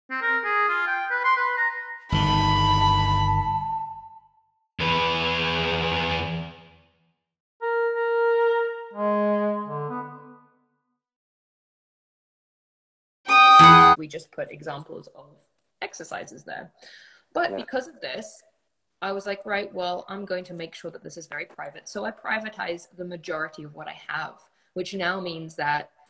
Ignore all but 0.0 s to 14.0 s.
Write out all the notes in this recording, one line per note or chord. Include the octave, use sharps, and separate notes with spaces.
C4
A#4
G#4
F4
G5
B4
C6
B4
A#5
G1 D#3 A5 B5
E2 B4
A#4
A#4
G#3
D3
B3
G5 D#6
E2 F#5